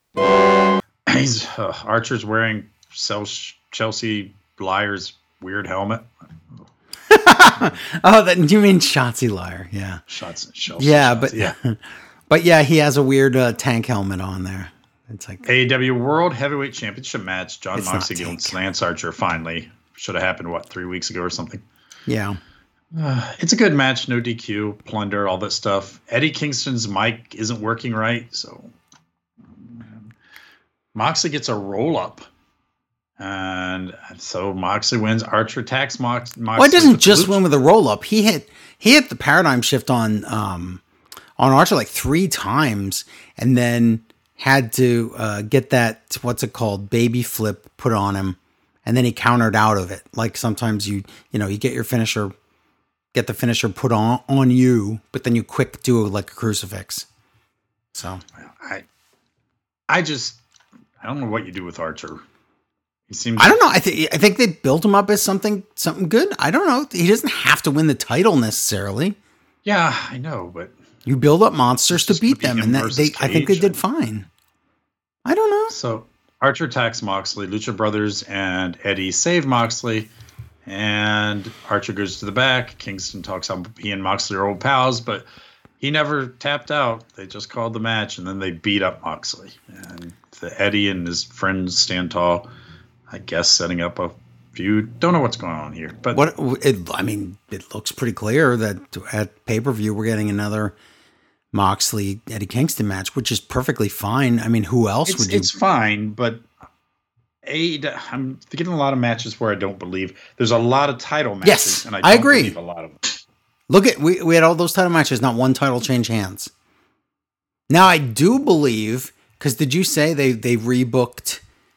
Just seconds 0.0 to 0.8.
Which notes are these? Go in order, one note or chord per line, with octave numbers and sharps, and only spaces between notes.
F#2 G3 B4 E5 C6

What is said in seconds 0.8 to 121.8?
he's uh, Archer's wearing Chelsea Liar's weird helmet. Oh, that you mean Shotzi Liar? Yeah, Shots, Chelsea yeah, shots. but yeah. but yeah, he has a weird uh, tank helmet on there. It's like AEW World Heavyweight Championship match. Jon Moxley against. Lance Archer. Finally, should have happened what three weeks ago or something. yeah, Uh, it's a good match. No DQ, plunder, all that stuff. Eddie Kingston's mic isn't working right, so Moxley gets a roll up. And so Moxley wins. Archer attacks Mox. Moxley well, doesn't just win with a roll up. He hit he hit the paradigm shift on um on Archer like three times, and then had to uh, get that what's it called baby flip put on him, and then he countered out of it. Like sometimes you you know you get your finisher, get the finisher put on on you, but then you quick do like a crucifix. So I, I just, I don't know what you do with Archer. He seems. I don't know. I think I think they built him up as something something good. I don't know. He doesn't have to win the title necessarily. Yeah, I know, but you build up monsters to beat them, and that, they I think they did fine. I don't know. So Archer attacks Moxley. Lucha Brothers and Eddie save Moxley, and Archer goes to the back. Kingston talks how he and Moxley are old pals, but he never tapped out. They just called the match, and then they beat up Moxley. And the Eddie and his friends stand tall. I guess setting up a feud. Don't know what's going on here, but what it, I mean, it looks pretty clear that at pay per view we're getting another Moxley Eddie Kingston match, which is perfectly fine. I mean, who else it's, would you? It's fine, but a I'm getting a lot of matches where I don't believe. There's a lot of title matches, yes, and I, I agree. a lot of them. Look at we we had all those title matches, not one title change hands. Now I do believe because did you say they they rebooked